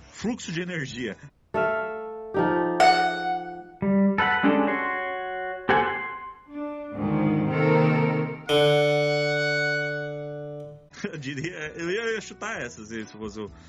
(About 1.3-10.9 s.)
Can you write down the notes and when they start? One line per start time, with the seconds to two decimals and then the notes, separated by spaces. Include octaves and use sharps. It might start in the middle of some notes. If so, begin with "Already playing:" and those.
1.54 A3 E5 F5
2.34 F3 D#4 G4
2.80 F#5
3.82 G3
4.18 A4 B4 E5 F#5 B5
4.43 G#3 C#4 D4 G4 A4
4.67 F#4 C#5 C6
5.69 G4 A4 C5 F#5 G#5
5.81 C6
6.49 D4
6.94 D2 G#2 D#3 F3
7.48 C3 D#3 A#3 C4 A4 A#4
8.49 D3 F#5